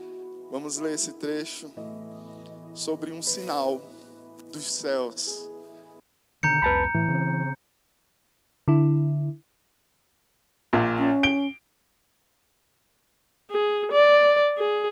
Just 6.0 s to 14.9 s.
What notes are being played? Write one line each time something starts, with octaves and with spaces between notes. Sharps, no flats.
B2 D3 D#3 A#5 G6 C#7
C2 F2 B4 A5 B5
A2 E3
C#3 C4
D3 E4
A#1 A#2
C#4
D7 G7
G#4
D5
G#4